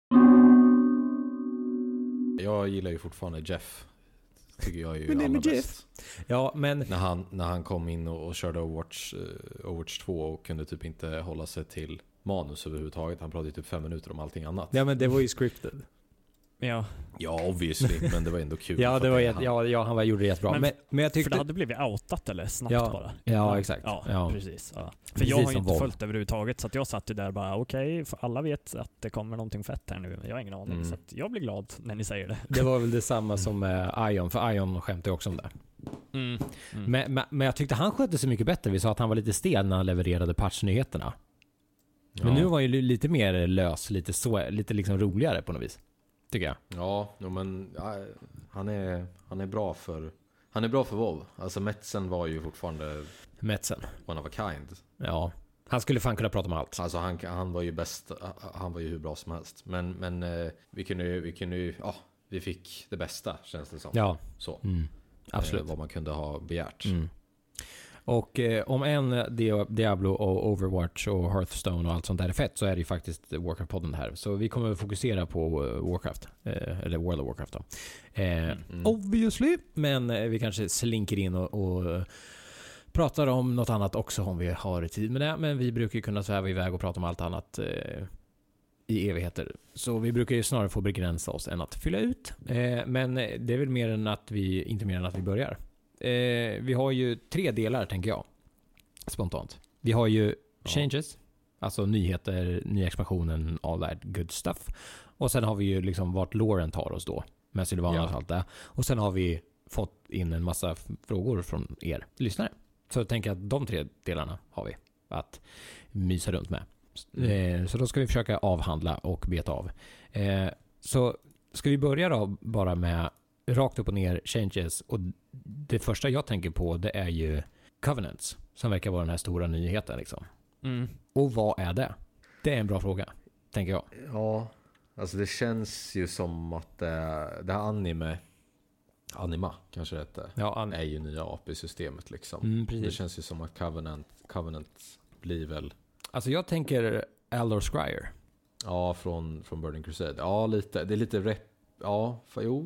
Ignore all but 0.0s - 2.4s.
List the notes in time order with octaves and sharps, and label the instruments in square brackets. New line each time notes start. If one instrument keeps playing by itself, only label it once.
[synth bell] B3 C4 D4 F#4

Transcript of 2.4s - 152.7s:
Jag gillar ju fortfarande Jeff. Tycker jag är ju Men det är allra med bäst. Ja, men... När han, när han kom in och, och körde Overwatch, eh, Overwatch 2 och kunde typ inte hålla sig till manus överhuvudtaget. Han pratade ju typ fem minuter om allting annat. Ja men det var ju scripted. Ja, Ja, obviously, men det var ändå kul. Ja, för det var han. ja, ja, han var, gjorde det jättebra. Men Men, men, jag för tyckte... det hade blivit outat eller snabbt Ja, bara. ja, exakt. Ja, Ja. precis. Ja. För Precis jag har ju inte följt överhuvudtaget, så att jag satt ju där bara okej, för alla vet att det kommer någonting fett här nu, men jag har ingen aning. Mm. Så att jag blir glad när ni säger det. Det var väl detsamma som med Ion, för Ion skämtade ju också om det. Mm. Men, men, men jag tyckte han skötte sig mycket bättre. Vi sa att han var lite stel när han levererade patchnyheterna. Men Ja. nu var han ju lite mer lös, lite, så, lite liksom roligare på något vis. Tycker jag. Ja, men ja, han, är, han är bra för... Han är bra för WoW. Alltså Metsen var ju fortfarande Metsen. one of a kind. Ja. Han skulle fan kunna prata om allt. Alltså han, han var ju bäst, han var ju hur bra som helst. Men, men eh, vi kunde ju, vi kunde ju, ja, vi fick det bästa känns det som. Ja, Så. mm. absolut. Eh, vad man kunde ha begärt. Mm. Och eh, om en Dia- Diablo och Overwatch och Hearthstone och allt sånt där är fett så är det ju faktiskt Warcraft-podden här. Så vi kommer att fokusera på eh, Warcraft. Eh, eller World of Warcraft då. Eh, Mm. Obviously. Men eh, vi kanske slinker in och, och eh, pratar om något annat också om vi har tid med det. Men vi brukar ju kunna sväva iväg och prata om allt annat i evigheter. Så vi brukar ju snarare få begränsa oss än att fylla ut. Men det är väl mer än att vi, inte mer än att vi börjar. Eh, vi har ju tre delar tänker jag. Spontant. Vi har ju changes, alltså nyheter, nya expansionen, all that good stuff. Och sen har vi ju liksom vart Lauren tar oss då. Med Sylvanas Ja. och allt det. Och sen har vi fått in en massa frågor från er lyssnare. Så jag tänker att de tre delarna har vi att mysa runt med. Eh, så då ska vi försöka avhandla och beta av. Eh, så ska vi börja då bara med rakt upp och ner changes och det första jag tänker på det är ju Covenants som verkar vara den här stora nyheten liksom. Mm. Och vad är det? Det är en bra fråga, tänker jag. Ja, alltså det känns ju som att det, det här anime, Anima kanske det hette, Ja, an- är ju nya AP-systemet liksom. Mm, det känns ju som att Covenant, Covenant blir väl, Alltså jag tänker Aldor Scryer. ja från, från Burning Crusade. Ja, lite, det är lite rep, ja, för, jo